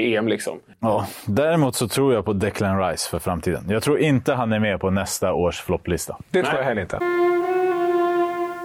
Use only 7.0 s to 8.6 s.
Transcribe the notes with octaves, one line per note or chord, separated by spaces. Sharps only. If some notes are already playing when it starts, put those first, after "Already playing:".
Already playing: F4
F#4
F4